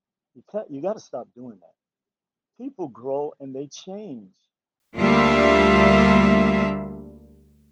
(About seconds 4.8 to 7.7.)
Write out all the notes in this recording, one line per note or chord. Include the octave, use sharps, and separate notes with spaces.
D2 G3 A#3 D4 F4 E5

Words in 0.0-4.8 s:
you can't, you got to stop doing that. People grow and they change.